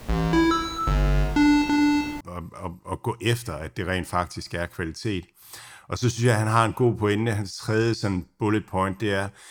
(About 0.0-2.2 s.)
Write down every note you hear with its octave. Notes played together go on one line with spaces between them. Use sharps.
A1
E4
E6
G1
D4
D4